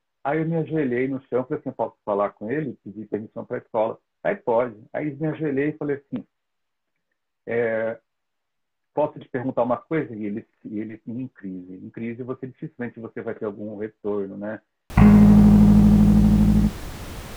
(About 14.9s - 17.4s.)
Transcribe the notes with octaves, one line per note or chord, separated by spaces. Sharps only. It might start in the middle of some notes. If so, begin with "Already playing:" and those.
A1 G#3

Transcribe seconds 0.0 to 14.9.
Aí eu me ajoelhei no chão, falei assim, posso falar com ele? Pedi permissão para a escola. Aí pode. Aí me ajoelhei e falei assim, é, posso te perguntar uma coisa? E ele, ele em crise. Em crise você dificilmente você vai ter algum retorno, né?